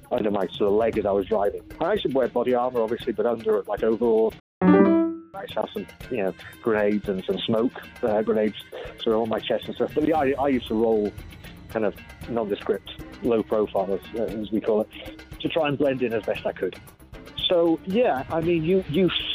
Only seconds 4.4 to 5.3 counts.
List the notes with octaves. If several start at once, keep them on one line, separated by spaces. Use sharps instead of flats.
F#3
D4
G4
G3
E4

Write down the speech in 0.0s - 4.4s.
under my sort of leg as I was driving. I used to wear body armor, obviously, but under it like overalls.